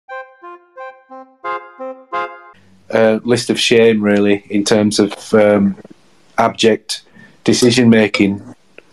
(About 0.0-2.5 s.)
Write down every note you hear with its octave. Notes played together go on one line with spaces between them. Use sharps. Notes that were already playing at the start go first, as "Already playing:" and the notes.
C5 G5
F4
C5 G5
C4
F4 G#4 C5 F5
C4
F4 G#4 C5 F5